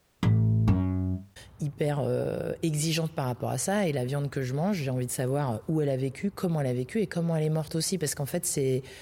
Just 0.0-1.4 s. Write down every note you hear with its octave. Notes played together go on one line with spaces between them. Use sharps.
A1
F#2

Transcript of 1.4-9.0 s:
hyper euh, exigeante par rapport à ça. Et la viande que je mange, j'ai envie de savoir où elle a vécu, comment elle a vécu et comment elle est morte aussi, parce qu'en fait, c'est